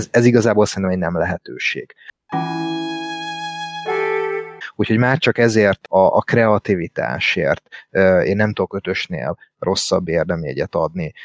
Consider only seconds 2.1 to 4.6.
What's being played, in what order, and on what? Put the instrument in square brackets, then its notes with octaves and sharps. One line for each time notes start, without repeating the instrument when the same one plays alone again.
[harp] E3 [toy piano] C#4 F4 D6 [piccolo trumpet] G#5
[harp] F#4 [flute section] G4 A4 [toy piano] D#5 F#5 A5